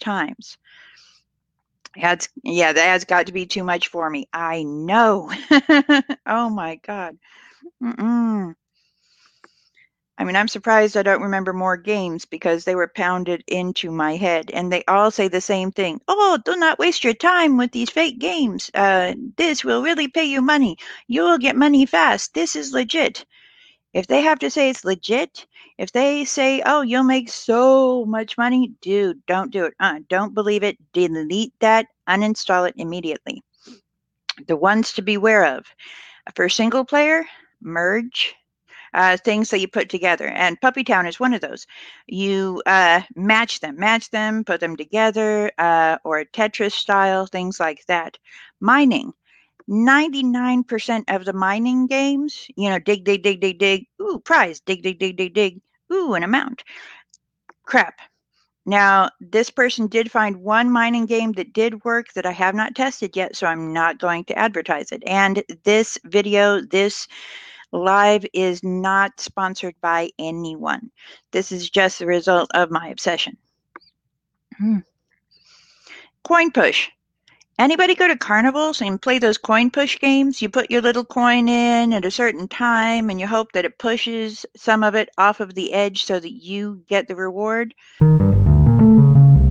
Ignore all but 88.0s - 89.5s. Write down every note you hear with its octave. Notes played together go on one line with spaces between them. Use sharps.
D#3
G2
G1
D2
A#2
A3
C#3
C#3
C2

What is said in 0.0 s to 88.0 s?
times. That's yeah, that has got to be too much for me. I know. oh my God. Mm-mm. I mean, I'm surprised I don't remember more games because they were pounded into my head, and they all say the same thing. Oh, do not waste your time with these fake games. Uh, this will really pay you money. You will get money fast. This is legit. If they have to say it's legit, if they say, oh, you'll make so much money, dude, don't do it. Uh, don't believe it. Delete that, uninstall it immediately. The ones to beware of for single player, merge. Uh, things that you put together, and Puppy Town is one of those. You uh, match them, match them, put them together, uh, or Tetris style, things like that. Mining, 99% of the mining games, you know, dig, dig, dig, dig, dig, ooh, prize, dig, dig, dig, dig, dig, ooh, an amount. Crap. Now, this person did find one mining game that did work that I have not tested yet, so I'm not going to advertise it. And this video, this live is not sponsored by anyone. This is just the result of my obsession. Hmm. Coin push Anybody go to carnivals and play those coin push games? You put your little coin in at a certain time and you hope that it pushes some of it off of the edge so that you get the reward.